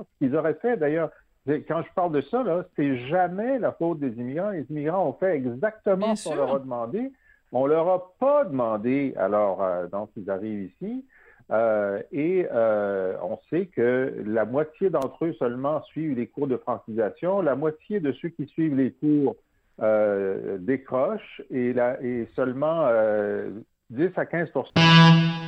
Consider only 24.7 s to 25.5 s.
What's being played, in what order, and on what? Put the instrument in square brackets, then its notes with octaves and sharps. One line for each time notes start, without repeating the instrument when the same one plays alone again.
[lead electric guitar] E3